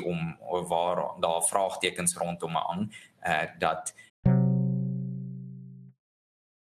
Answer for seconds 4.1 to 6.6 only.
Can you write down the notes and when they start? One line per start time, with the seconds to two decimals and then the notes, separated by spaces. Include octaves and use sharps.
4.25 C3 F#3